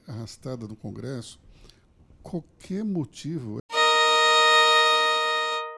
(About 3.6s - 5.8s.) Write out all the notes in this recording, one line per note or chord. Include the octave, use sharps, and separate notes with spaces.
A#4 D#5